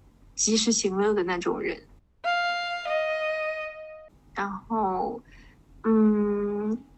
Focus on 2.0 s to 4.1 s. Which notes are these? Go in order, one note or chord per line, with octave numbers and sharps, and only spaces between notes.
F5
D#5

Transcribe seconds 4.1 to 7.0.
然后，嗯，